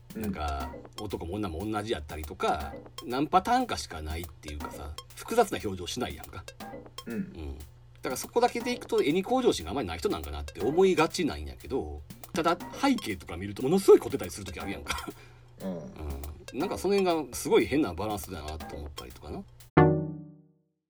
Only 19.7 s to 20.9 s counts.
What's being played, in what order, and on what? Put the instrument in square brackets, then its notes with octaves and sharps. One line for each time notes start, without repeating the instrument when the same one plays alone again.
[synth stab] F2 D#3 F#3 D4